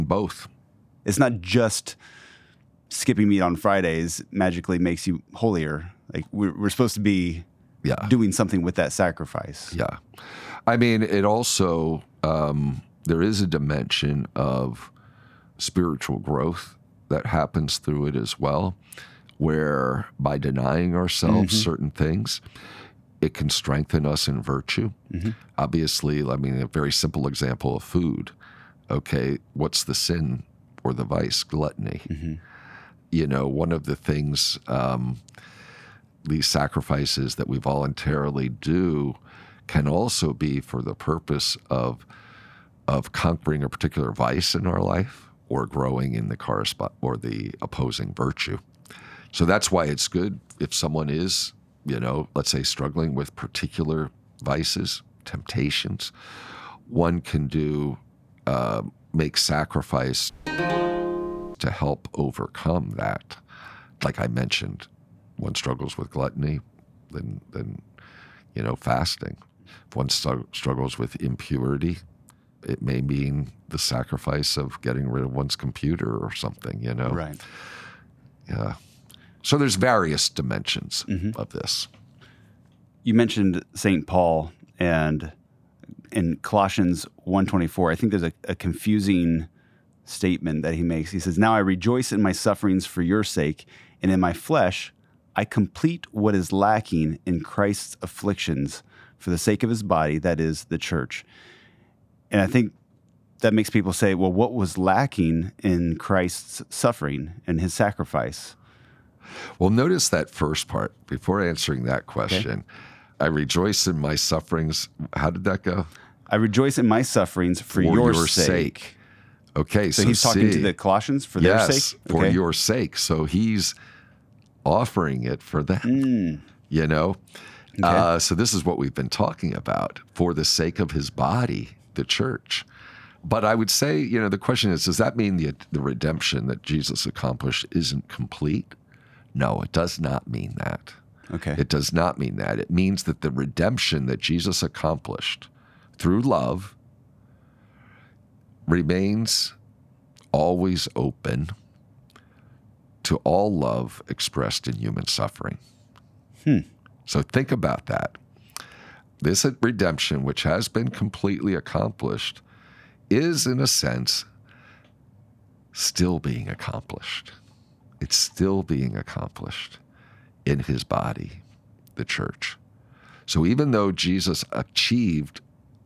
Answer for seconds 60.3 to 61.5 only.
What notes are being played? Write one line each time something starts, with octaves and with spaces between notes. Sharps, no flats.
D#4
F3
G#3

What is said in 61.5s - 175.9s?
to help overcome that. Like I mentioned, one struggles with gluttony, then then you know fasting. If one st- struggles with impurity, it may mean the sacrifice of getting rid of one's computer or something. You know, right? Yeah. So there's various dimensions mm-hmm. of this you mentioned St. Paul and in Colossians 124, I think there's a, a, confusing statement that he makes. He says, Now I rejoice in my sufferings for your sake, and in my flesh I complete what is lacking in Christ's afflictions for the sake of his body, that is, the church. And I think that makes people say, well, what was lacking in Christ's suffering and his sacrifice? Well, notice that first part before answering that question. Okay I rejoice in my sufferings. How did that go? I rejoice in my sufferings for, for your, your sake. sake. Okay, so, so he's see, talking to the Colossians for yes, their sake. for your sake. So he's offering it for them. Mm. You know, okay. uh, so this is what we've been talking about for the sake of his body, the church. But I would say, you know, the question is: Does that mean the the redemption that Jesus accomplished isn't complete? No, it does not mean that. Okay. It does not mean that. It means that the redemption that Jesus accomplished through love remains always open to all love expressed in human suffering. Hmm. So think about that. This redemption, which has been completely accomplished, is in a sense still being accomplished. It's still being accomplished in his body, the church. So even though Jesus achieved